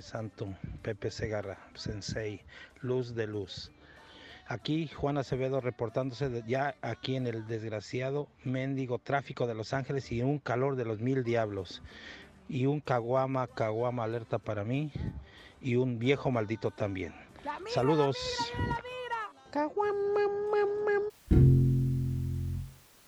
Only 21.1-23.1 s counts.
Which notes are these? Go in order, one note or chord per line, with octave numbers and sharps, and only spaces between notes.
F1 F4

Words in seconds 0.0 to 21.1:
Santo, Pepe Segarra, Sensei, Luz de Luz. Aquí Juan Acevedo reportándose ya aquí en el desgraciado mendigo tráfico de Los Ángeles y un calor de los mil diablos. Y un caguama, caguama alerta para mí y un viejo maldito también. Mira, Saludos. Caguama, mamá,